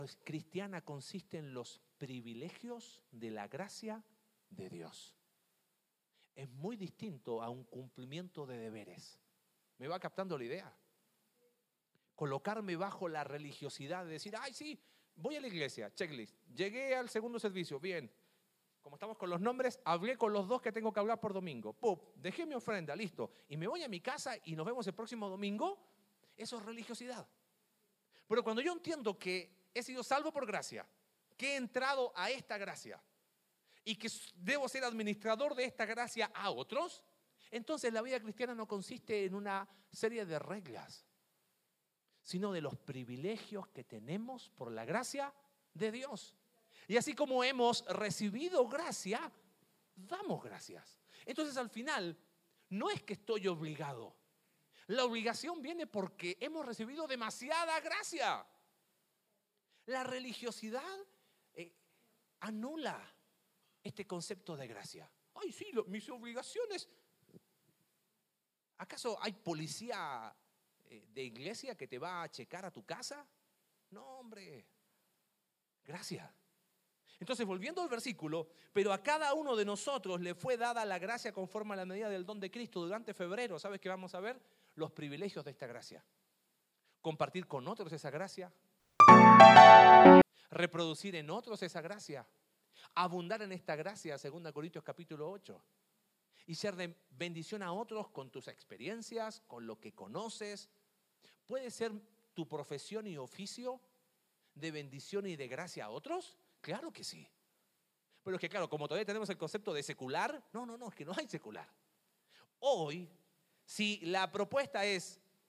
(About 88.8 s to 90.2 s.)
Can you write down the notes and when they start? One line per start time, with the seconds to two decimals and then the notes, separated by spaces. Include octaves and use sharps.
89.00 D6
89.08 B2 F#3 A3 A5 C#6
89.40 E5 G5
89.56 F#5 A5
90.05 F#3 C#4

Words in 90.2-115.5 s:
Reproducir en otros esa gracia abundar en esta gracia, 2 Corintios capítulo 8, y ser de bendición a otros con tus experiencias, con lo que conoces. ¿Puede ser tu profesión y oficio de bendición y de gracia a otros? Claro que sí. Pero es que claro, como todavía tenemos el concepto de secular, no, no, no, es que no hay secular. Hoy, si la propuesta es